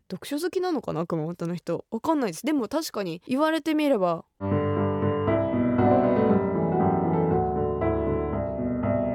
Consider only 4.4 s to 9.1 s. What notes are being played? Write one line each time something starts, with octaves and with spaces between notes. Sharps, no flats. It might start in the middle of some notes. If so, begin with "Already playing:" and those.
Already playing: G2 D4
D3
G2
D3
C2 E4
B2
C2 F#4
D4
C4
B2 B3
A3
F#2 G3
E3 A3
F#4
F#2 G4
E3
A4
D2 F#4
D3
D2 E4
D3
C2
B2
C2